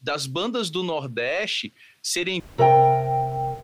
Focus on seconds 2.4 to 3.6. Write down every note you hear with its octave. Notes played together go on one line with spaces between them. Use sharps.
C3 A#4 C#5 G5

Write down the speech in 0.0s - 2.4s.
das bandas do Nordeste serem